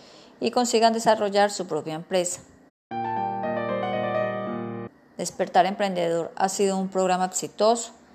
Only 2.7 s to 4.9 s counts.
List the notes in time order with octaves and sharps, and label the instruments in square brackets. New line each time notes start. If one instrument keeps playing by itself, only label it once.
[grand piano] A#2 G5
A5
G3 G5
A#2 D#5
D5
G3 C5
F#5
A#2 D#5
D5
D#5
G3
A#2